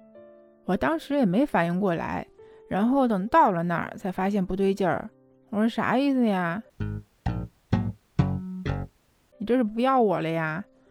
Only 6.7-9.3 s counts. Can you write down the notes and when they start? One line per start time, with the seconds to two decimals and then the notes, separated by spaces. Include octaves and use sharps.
6.80 G#1 G#2
7.26 A#1 G#2
7.72 A#1 G#2 F#3 A#3
8.19 F#1 F#2 C#3 F#3
8.65 F#1 F#2 C#3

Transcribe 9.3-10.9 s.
你这是不要我了呀？